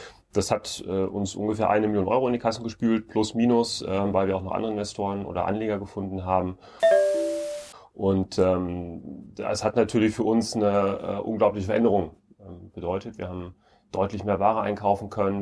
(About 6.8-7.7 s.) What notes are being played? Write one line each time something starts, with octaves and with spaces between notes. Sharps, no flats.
E5
G4 D5
E4